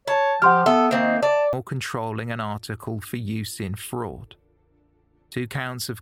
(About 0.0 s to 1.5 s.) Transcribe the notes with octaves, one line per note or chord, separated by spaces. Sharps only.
C#5 A5
F3 G4 F#5 C6 F6
B3 A4 E5
D#3 A#3 C4
D5 A5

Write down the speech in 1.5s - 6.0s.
or controlling an article for use in fraud. Two counts of